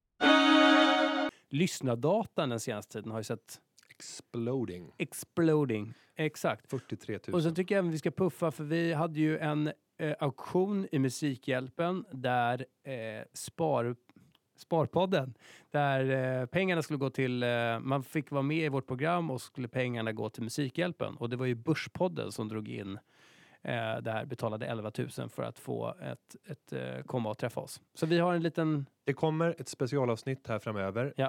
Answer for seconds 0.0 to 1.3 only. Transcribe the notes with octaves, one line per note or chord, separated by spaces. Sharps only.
C#4 D#4 F#5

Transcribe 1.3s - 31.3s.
lyssnardatan den senaste tiden har ju sett Exploding. exploding. Exakt. 43 000. Och sen tycker jag även vi ska puffa för vi hade ju en eh, auktion i Musikhjälpen där eh, Spar, Sparpodden, där eh, pengarna skulle gå till, eh, man fick vara med i vårt program och skulle pengarna gå till Musikhjälpen. Och det var ju Börspodden som drog in eh, det här, betalade 11 000 för att få ett, ett, eh, komma och träffa oss. Så vi har en liten, Det kommer ett specialavsnitt här framöver Ja.